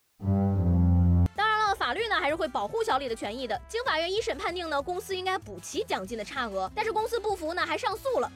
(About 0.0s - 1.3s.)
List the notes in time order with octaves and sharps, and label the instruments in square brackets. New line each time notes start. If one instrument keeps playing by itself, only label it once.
[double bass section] G2
F2